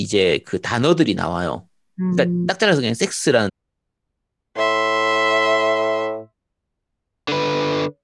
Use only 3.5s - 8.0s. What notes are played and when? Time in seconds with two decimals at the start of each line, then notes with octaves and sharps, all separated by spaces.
4.57 A2 E5 C6
7.28 D3 B4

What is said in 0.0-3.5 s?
이제 그 단어들이 나와요. 그러니까 음. 딱 잘라서 그냥 섹스라는